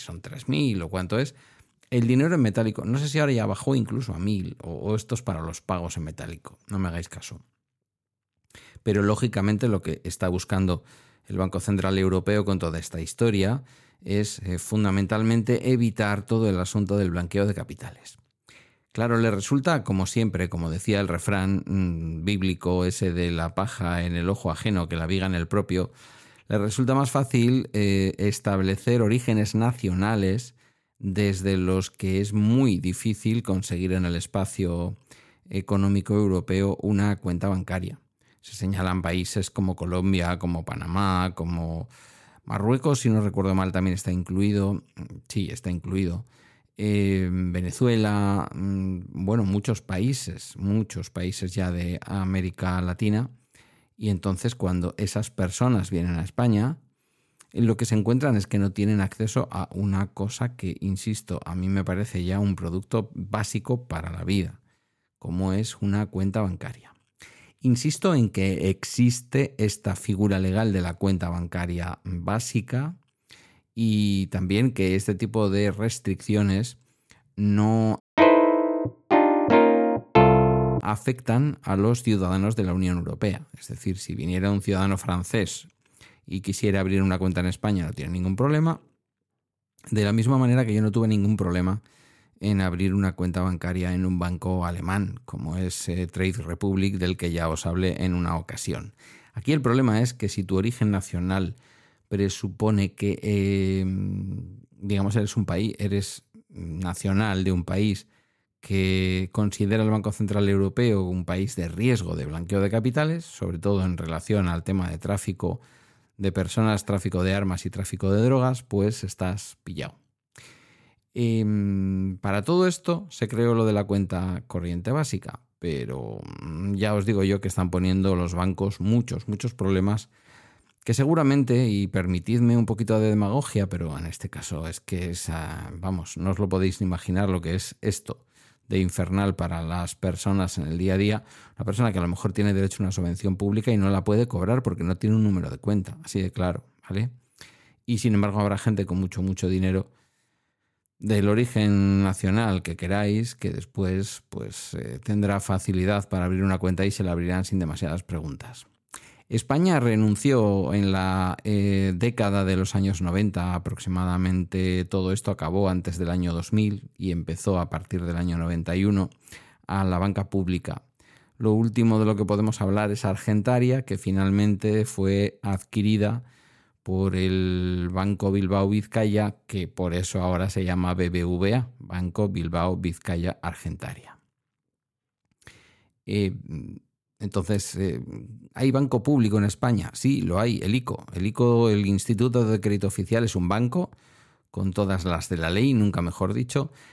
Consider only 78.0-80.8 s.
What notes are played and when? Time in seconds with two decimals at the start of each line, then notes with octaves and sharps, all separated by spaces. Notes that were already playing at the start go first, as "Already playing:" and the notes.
78.18 D#4 E4 A4 B4 C5
79.11 D4 D#4 F4 G4
79.50 A#3 C#4 D#4 F4 A#4
80.15 C2 F4 A4